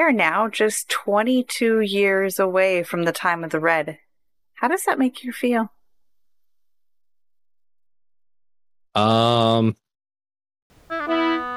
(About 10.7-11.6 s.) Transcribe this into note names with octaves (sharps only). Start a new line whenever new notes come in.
E4
D4
B3 E4